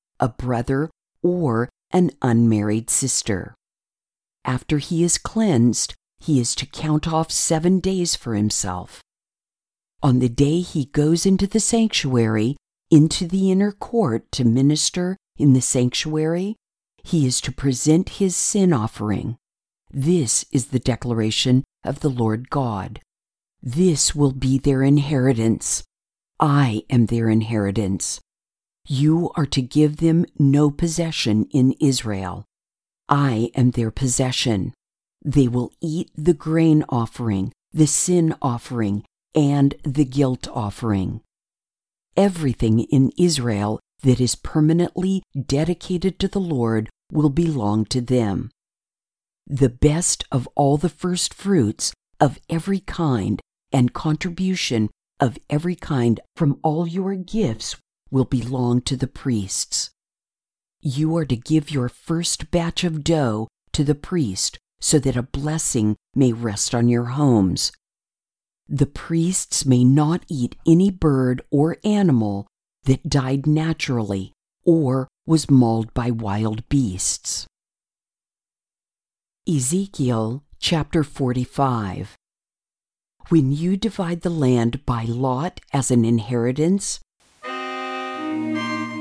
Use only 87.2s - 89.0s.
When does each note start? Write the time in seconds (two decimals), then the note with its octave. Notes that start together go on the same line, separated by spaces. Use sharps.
87.44 C4 F#4 D#5
88.16 A#2 D#4
88.55 G4 C6